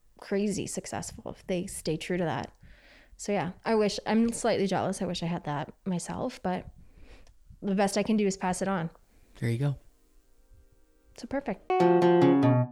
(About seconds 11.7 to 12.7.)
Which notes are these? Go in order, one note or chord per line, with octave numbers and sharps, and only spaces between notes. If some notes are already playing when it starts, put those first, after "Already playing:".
Already playing: F#4
F3
F3
C#3
B2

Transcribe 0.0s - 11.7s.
crazy successful if they stay true to that. So yeah, I wish I'm slightly jealous. I wish I had that myself, but the best I can do is pass it on. There you go. So perfect.